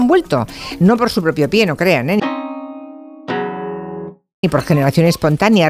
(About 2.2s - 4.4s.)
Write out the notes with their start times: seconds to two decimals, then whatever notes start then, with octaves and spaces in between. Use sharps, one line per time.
2.21 C4 C#4 D#4 C6
3.28 E2 C#3 F#3 C#4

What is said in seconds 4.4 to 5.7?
Ni por generación espontánea.